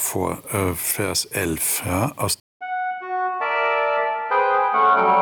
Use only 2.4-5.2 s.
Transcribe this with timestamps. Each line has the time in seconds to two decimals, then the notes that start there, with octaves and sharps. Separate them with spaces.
2.61 F#5
3.01 F#4
3.41 A#4 D5 E5 A5
4.31 G#4 B4 C5 G5
4.73 A3 C#4 F#5
4.96 F#3 G3 A4 G5